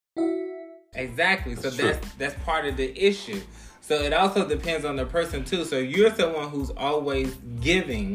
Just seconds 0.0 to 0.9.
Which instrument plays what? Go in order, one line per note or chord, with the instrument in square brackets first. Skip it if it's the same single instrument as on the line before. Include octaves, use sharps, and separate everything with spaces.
[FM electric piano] E4 F#4 E5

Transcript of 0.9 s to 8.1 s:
exactly. So That's that's true. that's part of the issue. So it also depends on the person too. So you're someone who's always giving.